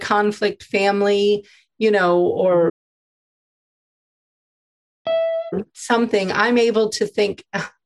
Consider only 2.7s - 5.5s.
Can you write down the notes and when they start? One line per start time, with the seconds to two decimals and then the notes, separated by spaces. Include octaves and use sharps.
5.07 E5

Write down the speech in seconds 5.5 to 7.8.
mm-hmm. something i'm able to think ah,